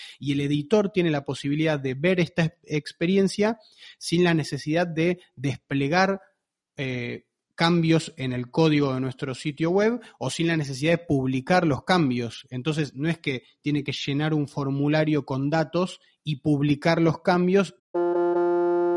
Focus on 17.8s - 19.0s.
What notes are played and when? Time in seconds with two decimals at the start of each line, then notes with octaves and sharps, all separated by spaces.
17.95 F3
18.15 F3
18.35 F3